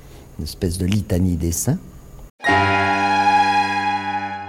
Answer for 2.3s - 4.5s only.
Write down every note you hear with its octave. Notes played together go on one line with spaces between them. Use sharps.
G2 F5 G#5 A#6